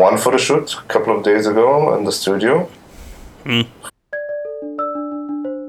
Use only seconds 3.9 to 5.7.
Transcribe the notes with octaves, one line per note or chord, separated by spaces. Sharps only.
D5 G#6
D5
A4
D4
D5 E6
D4
D4
D4
C5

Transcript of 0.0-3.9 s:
one photo shoot a couple of days ago in the studio, mm.